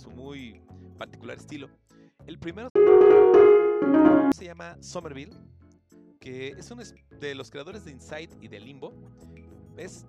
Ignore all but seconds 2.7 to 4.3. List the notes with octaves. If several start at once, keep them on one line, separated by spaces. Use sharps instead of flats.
G#4
F#4 A#4
G#4
F#4 A#4
F4 G#4
C#4
D#4
C#4 F4